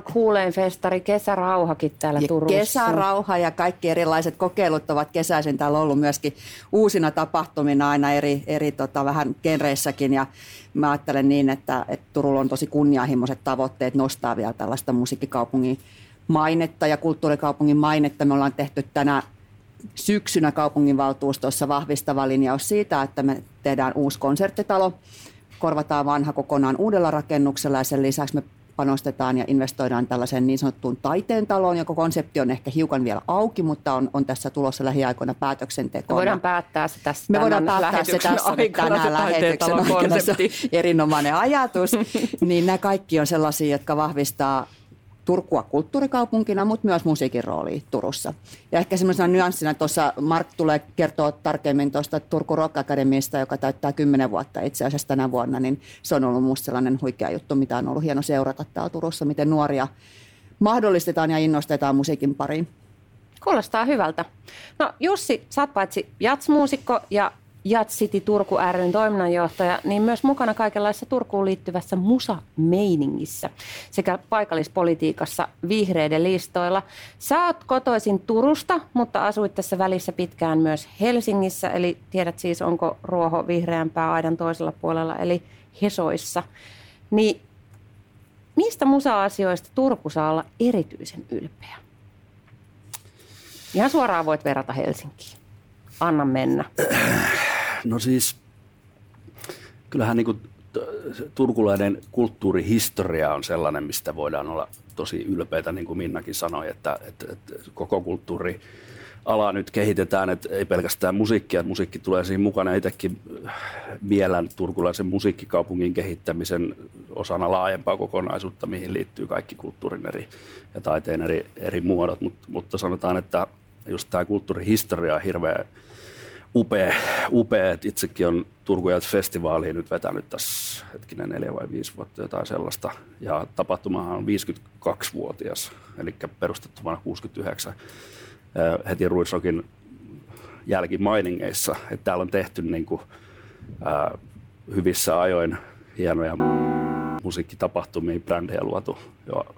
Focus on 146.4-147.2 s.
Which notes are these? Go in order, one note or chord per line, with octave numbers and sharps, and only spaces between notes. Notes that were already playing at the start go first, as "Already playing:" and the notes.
Already playing: D#2 D#3 B3 F#4